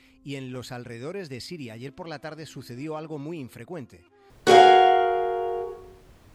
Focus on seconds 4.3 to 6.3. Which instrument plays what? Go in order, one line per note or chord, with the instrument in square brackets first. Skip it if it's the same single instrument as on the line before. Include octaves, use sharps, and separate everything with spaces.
[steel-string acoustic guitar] F#4 G#4 A#4 F5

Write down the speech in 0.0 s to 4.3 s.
Y en los alrededores de Siria, ayer por la tarde sucedió algo muy infrecuente.